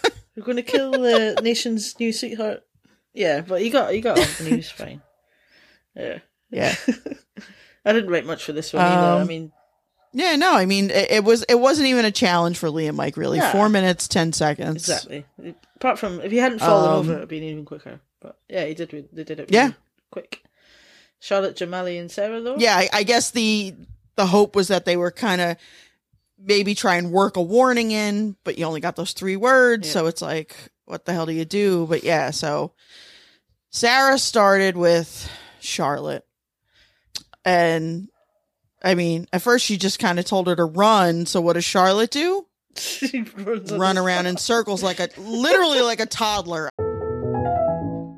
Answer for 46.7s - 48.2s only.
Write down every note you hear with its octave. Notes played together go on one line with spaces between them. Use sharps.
E2 A4
E2
A4
B2
B2 A4
E2 G#5
F5
E2 E5
E3 G#5
A1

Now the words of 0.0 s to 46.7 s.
we're going to kill the nation's new sweetheart. Yeah, but he got he got off and he was fine. Yeah. yeah, I didn't write much for this one either. I Um, mean, yeah. No, I mean, it, it was. It wasn't even a challenge for Lee and Mike. Really, Yeah. four minutes, ten seconds. exactly. Apart from if he hadn't fallen Um, over, it'd been even quicker. But yeah, he did. They did it. Yeah. Quick. Charlotte, Jamali, and Sarah though. Yeah, I, I guess the the hope was that they were kind of maybe try and work a warning in, but you only got those three words, Yeah. so it's like, what the hell do you do? But yeah, so Sarah started with Charlotte, and I mean, at first she just kind of told her to run. So what does Charlotte do? She Run around in circles like a literally like a toddler.